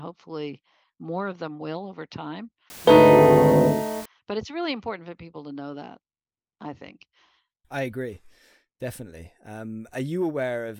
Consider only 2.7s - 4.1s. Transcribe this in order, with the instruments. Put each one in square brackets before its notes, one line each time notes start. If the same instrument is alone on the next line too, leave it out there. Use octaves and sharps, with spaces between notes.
[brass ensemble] G#1 D2 D#3 [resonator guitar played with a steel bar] A3 D#4 [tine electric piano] B4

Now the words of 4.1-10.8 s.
But it's really important for people to know that. I think. I agree. Definitely. Um, are you aware of?